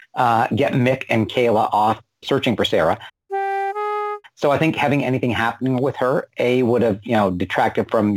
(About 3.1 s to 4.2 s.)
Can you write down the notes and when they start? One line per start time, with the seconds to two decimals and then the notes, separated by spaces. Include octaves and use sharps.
3.31 G4
3.74 G#4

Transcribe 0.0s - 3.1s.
uh, get Mick and Kayla off searching for Sarah.